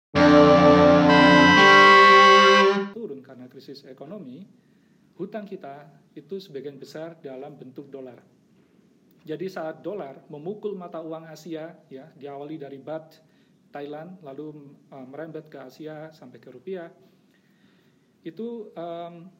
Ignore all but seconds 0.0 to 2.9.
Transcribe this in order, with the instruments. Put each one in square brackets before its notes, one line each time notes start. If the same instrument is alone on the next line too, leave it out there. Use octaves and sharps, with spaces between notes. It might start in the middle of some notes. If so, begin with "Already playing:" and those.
[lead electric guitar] F2 [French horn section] D3 [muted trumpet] D5
[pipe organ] C5 B5
[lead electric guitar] G3 [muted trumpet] C#6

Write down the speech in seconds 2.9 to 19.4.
turun karena krisis ekonomi, hutang kita itu sebagian besar dalam bentuk dolar. Jadi saat dolar memukul mata uang Asia, ya diawali dari baht Thailand, lalu um, merembet ke Asia sampai ke rupiah, itu um,